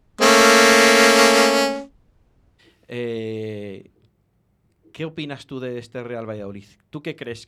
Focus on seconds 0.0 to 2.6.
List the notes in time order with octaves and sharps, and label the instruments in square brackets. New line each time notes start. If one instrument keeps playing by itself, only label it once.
[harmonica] A3 A#3 C#4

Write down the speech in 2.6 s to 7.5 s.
Eh, ¿Qué opinas tú de este Real Valladolid? ¿Tú qué crees?